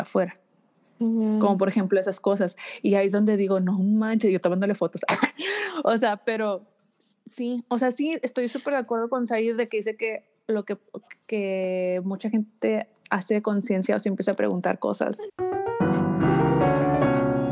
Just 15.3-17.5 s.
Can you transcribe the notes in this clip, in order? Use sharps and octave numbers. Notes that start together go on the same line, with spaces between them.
F#4
G4
A#4
G1 F#2 E3 B3 B4
C#2 C#3 E3
G4
A#4
B4
D2 D3 C#4 C#5
D4 D5
D5
C#2 B2 C#4 C#5